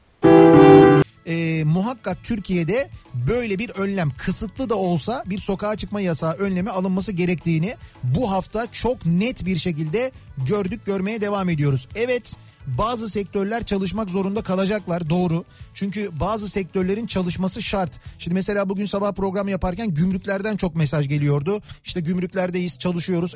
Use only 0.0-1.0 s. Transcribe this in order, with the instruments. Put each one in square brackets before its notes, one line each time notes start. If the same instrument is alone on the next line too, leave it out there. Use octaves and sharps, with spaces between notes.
[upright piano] E3 [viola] G4
[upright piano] D3 [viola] G4
[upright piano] D3